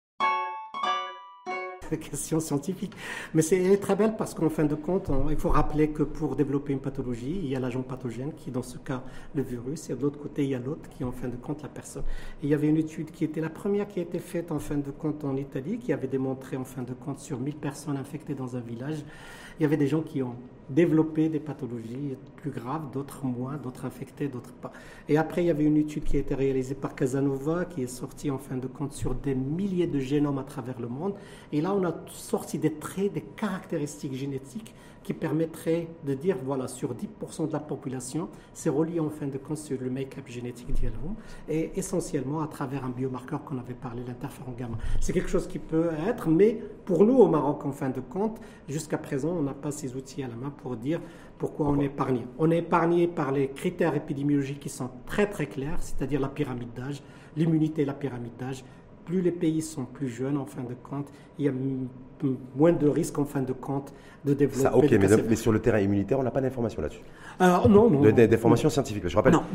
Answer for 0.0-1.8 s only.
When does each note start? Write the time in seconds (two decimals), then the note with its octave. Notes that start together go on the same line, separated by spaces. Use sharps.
0.20 F#4 C#5 A5 C#6
0.74 C#6
0.83 F#4 C#5 B5 D6
1.46 F#4 C#5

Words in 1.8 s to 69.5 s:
question scientifique, mais c'est très belle parce qu'en fin de compte, il faut rappeler que pour développer une pathologie, il y a l'agent pathogène qui, dans ce cas, le virus, et de l'autre côté, il y a l'autre qui, en fin de compte, la personne. il y avait une étude qui était la première qui a été faite en fin de compte en Italie, qui avait démontré en fin de compte sur 1000 personnes infectées dans un village, il y avait des gens qui ont développé des pathologies plus graves, d'autres moins, d'autres infectés, d'autres pas. Et après, il y avait une étude qui a été réalisée par Casanova, qui est sortie en fin de compte sur des milliers de génomes à travers le monde. Et là, on a sorti des traits, des caractéristiques génétiques permettrait de dire, voilà, sur 10% de la population, c'est relié en fin de compte sur le make-up génétique d'Yellow, et essentiellement à travers un biomarqueur qu'on avait parlé, l'interféron gamma. C'est quelque chose qui peut être, mais pour nous au Maroc, en fin de compte, jusqu'à présent, on n'a pas ces outils à la main pour dire pourquoi on est épargné. On est épargné par les critères épidémiologiques qui sont très très clairs, c'est-à-dire la pyramide d'âge, l'immunité la pyramide d'âge, plus les pays sont plus jeunes, en fin de compte, il y a moins de risques, en fin de compte, de développer. Ça, ok, mais, sur le terrain immunitaire, on n'a pas d'informations là-dessus. Alors, non, non. D'informations scientifiques. Je rappelle,